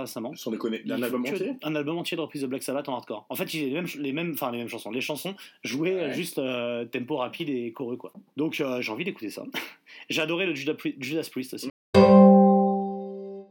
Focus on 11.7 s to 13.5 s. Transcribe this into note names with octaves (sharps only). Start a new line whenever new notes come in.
G3 C5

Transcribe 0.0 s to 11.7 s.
récemment. Sans déconner, un album que entier? Un album entier de reprise de Black Sabbath en hardcore. En fait, il les mêmes, les mêmes, enfin les mêmes chansons. Les chansons jouées Ouais. juste euh, tempo rapide et choreux quoi. Donc euh, j'ai envie d'écouter ça. j'ai adoré le Judas, Pri- Judas Priest aussi.